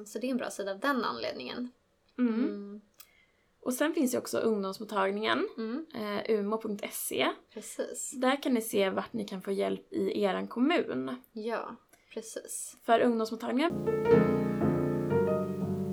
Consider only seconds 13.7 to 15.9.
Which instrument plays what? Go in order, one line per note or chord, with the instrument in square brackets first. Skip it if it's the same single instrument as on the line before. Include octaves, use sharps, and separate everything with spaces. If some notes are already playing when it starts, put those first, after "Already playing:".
Already playing: [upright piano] F2 D3 F3 G#3
A4
A#4
F2 D3 F3 G#3 A4
F2 D3 F3 G#3
G2 D3 F#3 A#4
D#5
G2 D3 F#3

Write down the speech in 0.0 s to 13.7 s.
Eh, Så det är en bra sida av den anledningen. Mm. Mm. Och sen finns ju också ungdomsmottagningen, Mm. eh, umo.se. Precis. Där kan ni se vart ni kan få hjälp i eran kommun. Ja, precis. För ungdomsmottagningar